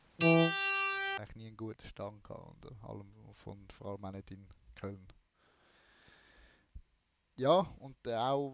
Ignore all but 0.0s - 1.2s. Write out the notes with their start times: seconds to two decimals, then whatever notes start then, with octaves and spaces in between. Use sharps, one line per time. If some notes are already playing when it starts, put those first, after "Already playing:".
0.21 E3 G4